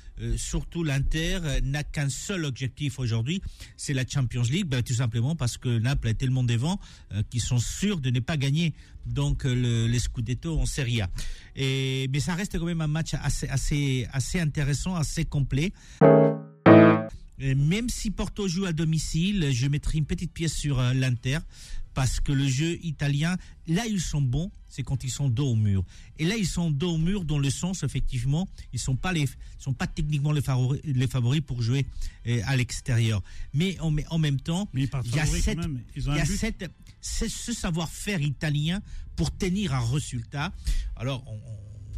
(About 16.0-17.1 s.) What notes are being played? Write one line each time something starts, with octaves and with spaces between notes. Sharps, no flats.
D#3 A3 C#4 G#4
A2 E3 A3 D#4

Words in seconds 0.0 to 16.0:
euh, surtout l'Inter euh, n'a qu'un seul objectif aujourd'hui, c'est la Champions League, ben, tout simplement parce que Naples est tellement devant euh, qu'ils sont sûrs de ne pas gagner donc euh, le, les Scudetto en Serie A. Et mais ça reste quand même un match assez assez assez intéressant, assez complet.